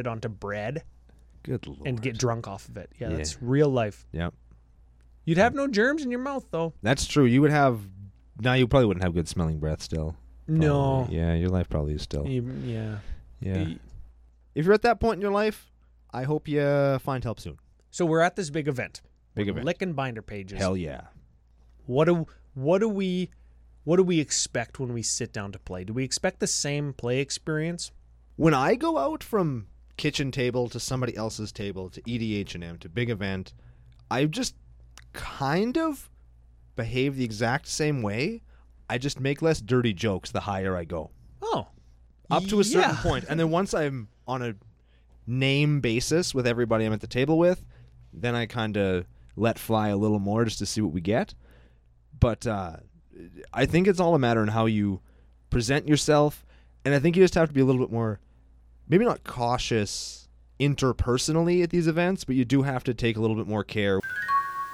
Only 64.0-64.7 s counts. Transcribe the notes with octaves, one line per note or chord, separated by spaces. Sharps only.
G6
F#6
G#6
A#6
C#6